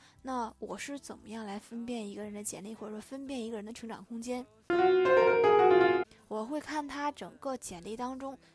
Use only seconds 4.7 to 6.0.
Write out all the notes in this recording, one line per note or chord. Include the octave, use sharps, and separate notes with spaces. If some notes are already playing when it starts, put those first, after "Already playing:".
Already playing: F4
F#4
C5
A#4
A#4
G#4
F#4
F4
F4